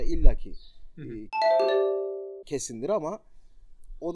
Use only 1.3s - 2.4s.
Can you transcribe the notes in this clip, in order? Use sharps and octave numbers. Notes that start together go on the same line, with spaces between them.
A5
E5
C5
G4
D5